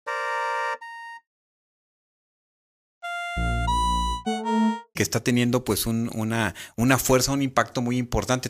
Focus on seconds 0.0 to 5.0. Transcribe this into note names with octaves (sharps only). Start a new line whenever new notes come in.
A#4 C5 D5 A#5
A#5
F5
A#1
B5
A3 F#5
A#4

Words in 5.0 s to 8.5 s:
que, está teniendo pues un, una, una fuerza, un impacto muy importante.